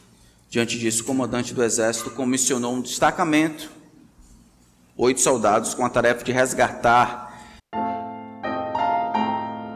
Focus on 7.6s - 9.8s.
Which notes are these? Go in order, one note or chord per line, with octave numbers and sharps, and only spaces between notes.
A2 A3 C4 F5 A5
A2 A3 C4 D#5 G5
A#5
F5 A5
A2 A3 C4 G5 A#5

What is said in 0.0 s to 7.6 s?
Diante disso, o comandante do exército comissionou um destacamento, oito soldados, com a tarefa de resgatar